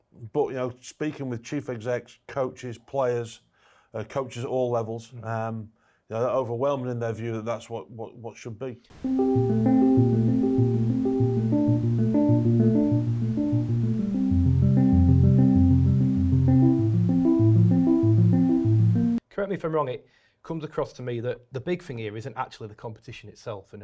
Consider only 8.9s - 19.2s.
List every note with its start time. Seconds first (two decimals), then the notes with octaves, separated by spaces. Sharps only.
9.04 C4
9.19 G4
9.35 A#2
9.50 A3
9.66 C4
9.82 G4
9.97 A#2
10.13 A3
10.28 C4
10.43 G4
10.58 A#2
10.74 A3
10.90 C4
11.05 G4
11.20 A#2
11.37 A3
11.52 D4
11.68 A#2
11.83 A#2
11.99 A3
12.14 D4
12.29 A#2
12.45 A#2
12.60 A3
12.75 D4
12.91 A#2
13.07 A#2
13.22 A3
13.37 D4
13.53 A#2
13.68 A#2
13.83 A3
13.99 G3
14.14 C4
14.31 F2
14.46 C3
14.62 G3
14.77 C4
14.93 F2
15.09 C3
15.24 G3
15.38 C4
15.55 F2
15.70 C3
15.86 G3
16.01 C4
16.17 F2
16.32 C3
16.48 C4
16.62 E4
16.79 A2
16.94 F3
17.09 C4
17.25 E4
17.40 A2
17.55 F3
17.71 C4
17.87 E4
18.03 A2
18.18 F3
18.33 C4
18.49 E4
18.65 A2
18.80 F3
18.96 A#3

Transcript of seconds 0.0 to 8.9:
but you know, speaking with chief execs, coaches, players, uh, coaches at all levels, um, you know, they're overwhelming in their view that that's what, what, what should be.